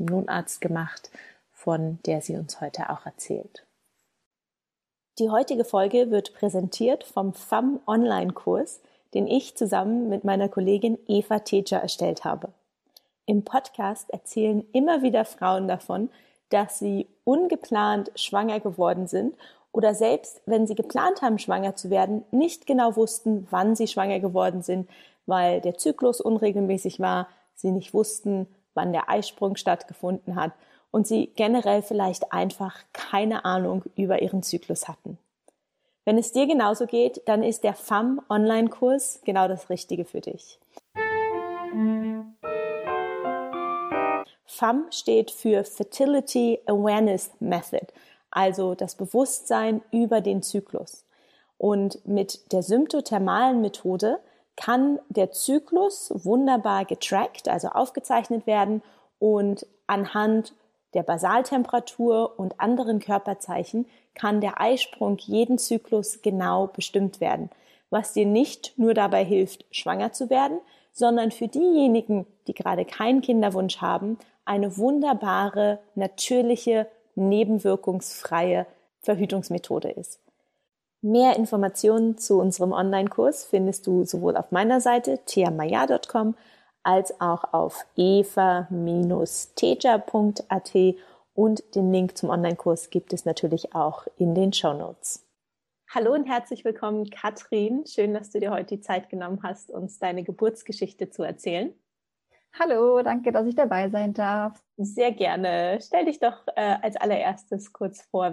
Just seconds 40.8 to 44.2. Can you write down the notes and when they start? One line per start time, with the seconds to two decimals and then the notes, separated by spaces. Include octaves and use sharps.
40.97 A4
41.31 F4
41.75 A3
42.44 A4 A#4 D#5 E6
42.87 F#4 A4 C5 F#5 C6
43.24 C4 F5
43.53 F4 D6
43.92 D4 D#4 G4 B4 E5 G5